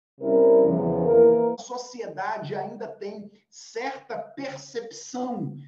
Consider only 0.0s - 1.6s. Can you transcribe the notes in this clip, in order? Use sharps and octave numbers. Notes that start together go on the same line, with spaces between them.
C3 G3 C#4 E4 A#4
E2 C#3 F3
E3 A#3 E4 A#4